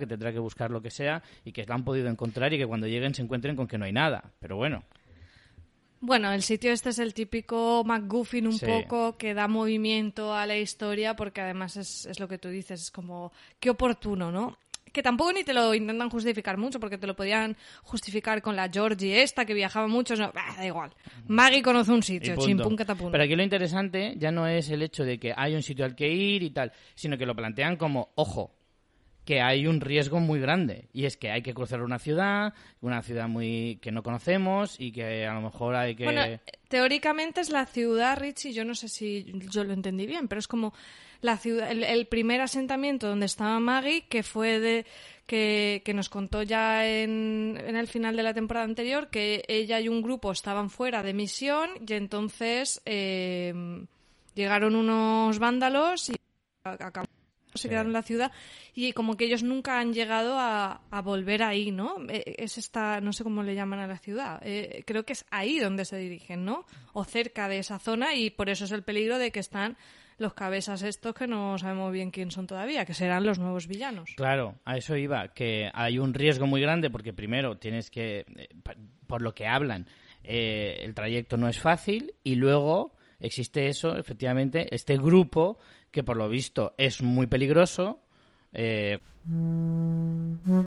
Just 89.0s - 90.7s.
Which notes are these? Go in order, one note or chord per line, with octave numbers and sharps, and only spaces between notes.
E3
F#3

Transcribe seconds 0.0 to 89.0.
tendrá que buscar lo que sea y que la han podido encontrar y que cuando lleguen se encuentren con que no hay nada. Pero bueno, bueno, el sitio este es el típico McGuffin un poco que da movimiento a la historia porque además es, es lo que tú dices, es como qué oportuno, ¿no? que tampoco ni te lo intentan justificar mucho, porque te lo podían justificar con la Georgie esta, que viajaba mucho, no, da igual. Maggie conoce un sitio, chimpum catapum. Pero aquí lo interesante ya no es el hecho de que hay un sitio al que ir y tal, sino que lo plantean como, ojo, que hay un riesgo muy grande y es que hay que cruzar una ciudad, una ciudad muy que no conocemos y que a lo mejor hay que teóricamente es la ciudad Richie, yo no sé si yo lo entendí bien, pero es como la ciudad el, primer asentamiento donde estaba Maggie que fue de que, que nos contó ya en, en, el final de la temporada anterior que ella y un grupo estaban fuera de misión y entonces eh, llegaron unos vándalos y se quedaron en la ciudad y como que ellos nunca han llegado a, a volver ahí, ¿no? Eh, Es esta, no sé cómo le llaman a la ciudad, eh, creo que es ahí donde se dirigen, ¿no? O cerca de esa zona y por eso es el peligro de que están los cabezas estos que no sabemos bien quién son todavía, que serán los nuevos villanos. Claro, a eso iba, que hay un riesgo muy grande porque primero tienes que, eh, por lo que hablan, eh, el trayecto no es fácil y luego existe eso, efectivamente, este grupo que por lo visto es muy peligroso, eh,